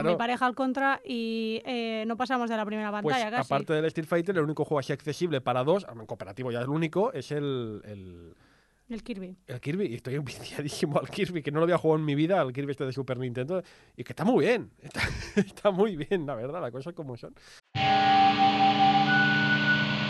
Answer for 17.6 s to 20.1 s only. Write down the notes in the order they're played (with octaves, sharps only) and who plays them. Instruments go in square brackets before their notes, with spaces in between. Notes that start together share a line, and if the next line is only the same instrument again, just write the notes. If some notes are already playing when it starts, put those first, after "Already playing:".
[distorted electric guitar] D3 G#3 [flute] G5
[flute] F#6